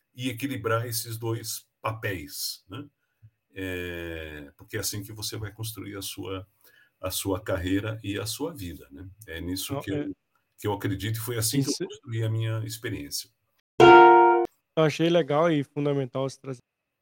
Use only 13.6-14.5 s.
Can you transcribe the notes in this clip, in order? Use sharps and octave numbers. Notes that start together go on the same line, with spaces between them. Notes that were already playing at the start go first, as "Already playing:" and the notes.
F4 A#4 F#5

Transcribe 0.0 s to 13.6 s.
e equilibrar esses dois papéis, né? É, porque é assim que você vai construir a sua, a sua carreira e a sua vida. Né? É nisso que, eu, que eu acredito e foi assim Isso. que eu construí a minha experiência.